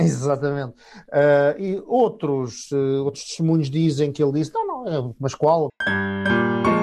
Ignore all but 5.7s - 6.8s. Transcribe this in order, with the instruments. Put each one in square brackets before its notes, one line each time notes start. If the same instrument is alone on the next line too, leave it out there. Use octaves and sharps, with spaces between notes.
[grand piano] G6
G2 G3 G#6
A#2 G3 G6
A#2 F3 G#3 C#6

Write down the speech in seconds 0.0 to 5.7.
Exatamente. Uh, e outros, uh, outros testemunhos dizem que ele disse: não, não, é, mas qual,